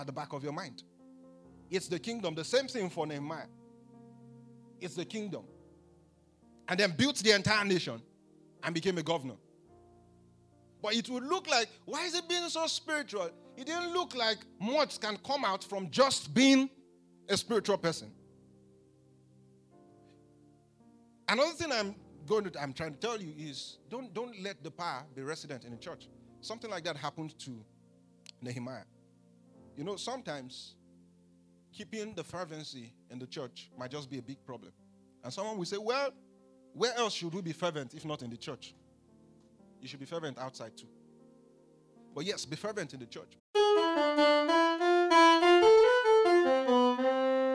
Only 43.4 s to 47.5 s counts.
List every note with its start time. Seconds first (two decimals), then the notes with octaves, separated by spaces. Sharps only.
43.55 G#4
43.76 E4
43.96 D4
44.17 D4
44.48 E4
44.80 F4
45.11 E4
45.42 F4
45.62 A4
45.77 A4
45.84 B4
46.04 A4
46.25 F4
46.45 C4
46.67 B3
46.98 C4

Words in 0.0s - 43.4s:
at the back of your mind. It's the kingdom. The same thing for Nehemiah. It's the kingdom. And then built the entire nation and became a governor. But it would look like, why is it being so spiritual? It didn't look like much can come out from just being a spiritual person. Another thing I'm going to I'm trying to tell you is don't don't let the power be resident in the church. Something like that happened to Nehemiah. You know, sometimes keeping the fervency in the church might just be a big problem. And someone will say, Well, where else should we be fervent if not in the church? You should be fervent outside too. But yes, be fervent in the church,